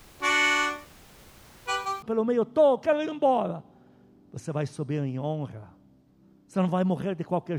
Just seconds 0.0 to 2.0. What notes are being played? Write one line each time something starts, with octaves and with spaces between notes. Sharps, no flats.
D4 F#4
G4 B4
G4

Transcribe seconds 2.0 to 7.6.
pelo meio, estou, quero ir embora você vai subir em honra. Você não vai morrer de qualquer